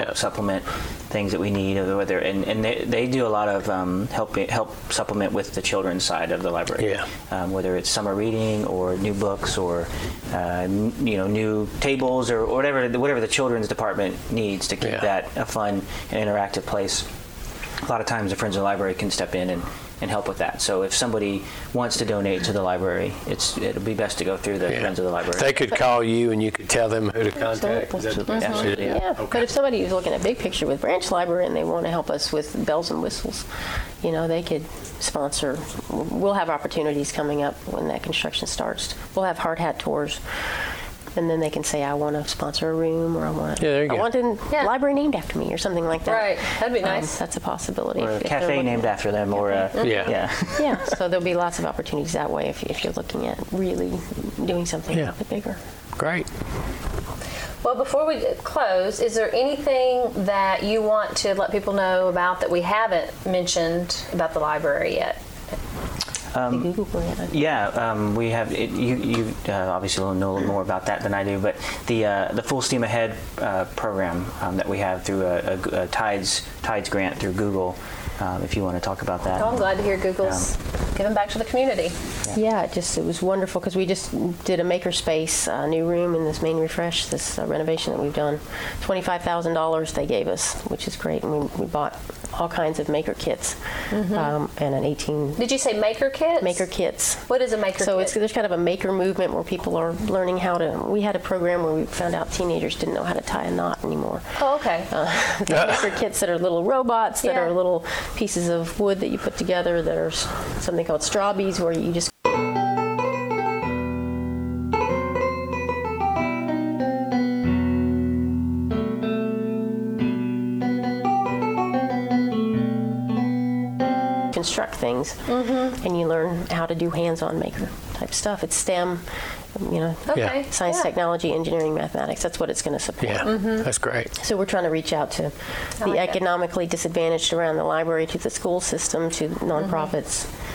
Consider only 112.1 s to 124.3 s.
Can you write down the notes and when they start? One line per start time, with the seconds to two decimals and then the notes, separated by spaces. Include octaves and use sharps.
112.25 B4
112.34 B2 G3 A4
112.56 G4
112.77 A4
112.99 B4
113.05 C5
113.13 B4
113.31 A4
113.38 G4
113.46 A4
113.62 E2 B2 G3 B4
114.73 A4
114.81 B4
114.89 E2 C3 F#3 C5
115.15 B4
115.21 C5
115.53 B4
115.69 B4
115.85 A4
116.01 G4
116.16 B2 G3 E4
116.48 D#4
116.80 C4
117.12 B3
117.44 E2 B2 F#3
118.71 B2 G3 A3
119.03 A3
119.99 B2 G3
120.62 B3
120.83 B3
121.05 G4
121.25 B2 G3 B4
121.42 A4
121.58 F#4
121.74 C4
121.90 B3
122.11 B3
122.32 A3
122.54 B2 G3
123.09 A3
123.17 B3
123.80 B2 G3 C4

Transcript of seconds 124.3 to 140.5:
construct things Mm-hmm. and you learn how to do hands-on maker type stuff it's stem you know okay. science yeah. technology engineering mathematics that's what it's going to support Yeah, that's great. so we're trying to reach out to the like that. economically disadvantaged around the library, to the school system, to nonprofits,